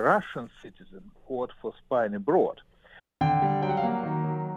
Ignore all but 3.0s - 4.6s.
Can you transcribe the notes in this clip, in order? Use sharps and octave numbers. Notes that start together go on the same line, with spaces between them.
D3 G5
G3
F#3 G5
F#5
F5
A#3 F#5
D#3
F#3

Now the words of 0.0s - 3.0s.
Russian citizen caught for spying abroad.